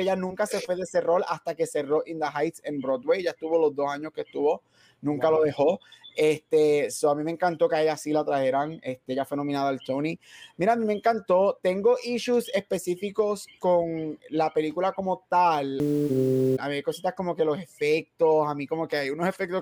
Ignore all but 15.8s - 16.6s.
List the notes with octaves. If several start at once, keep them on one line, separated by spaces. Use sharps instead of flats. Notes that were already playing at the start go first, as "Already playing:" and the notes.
Already playing: D3
C3